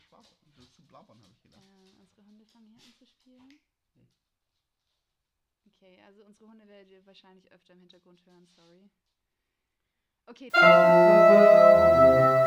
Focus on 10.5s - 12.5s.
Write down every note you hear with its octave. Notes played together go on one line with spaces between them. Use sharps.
F5
F3 E5
F3
G#3
G#3
F3
E2
C3
C3